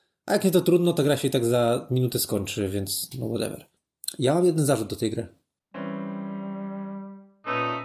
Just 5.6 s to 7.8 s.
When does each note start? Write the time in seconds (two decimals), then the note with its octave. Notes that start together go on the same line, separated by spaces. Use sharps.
5.74 E3 G3 C4 C#4
7.46 A#2 A3 B3 C#4 D#4 B4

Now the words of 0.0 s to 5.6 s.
A jak nie to trudno, to gra się i tak za minutę skończy, więc no whatever. Ja mam jeden zarzut do tej gry.